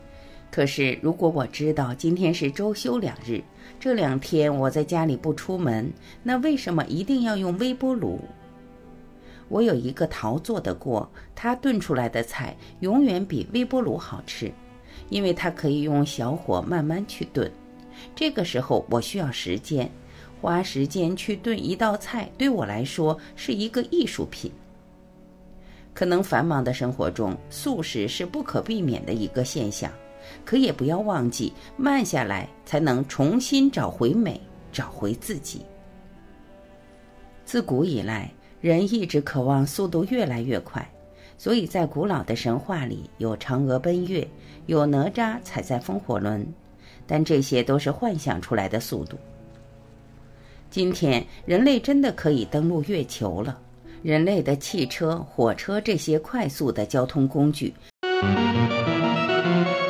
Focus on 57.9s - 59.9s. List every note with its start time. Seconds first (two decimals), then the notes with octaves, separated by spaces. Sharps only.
58.03 F#4
58.22 G2
58.36 A#3
58.55 A#2
58.70 D5
58.87 E3
59.03 A#3
59.16 E5
59.28 F#4
59.44 F3
59.66 C#5